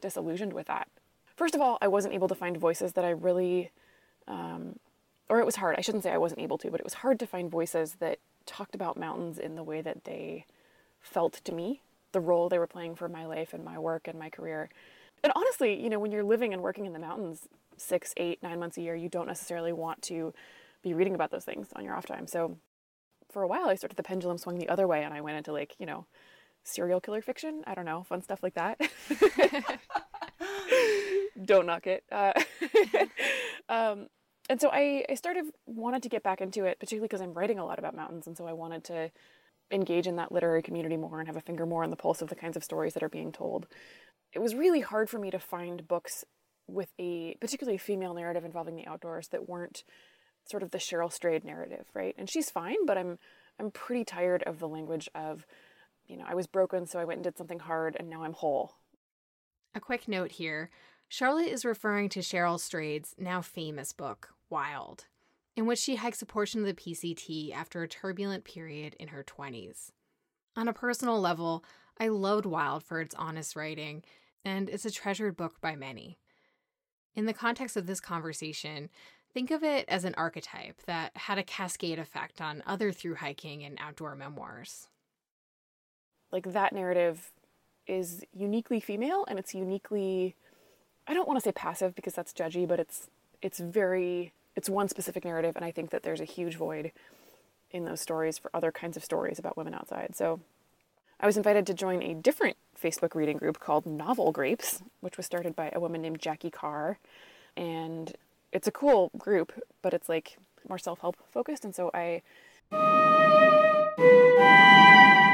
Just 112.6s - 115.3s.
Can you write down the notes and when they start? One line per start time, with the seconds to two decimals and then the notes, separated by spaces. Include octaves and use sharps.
112.76 D#5
113.99 B4
114.39 G5 B5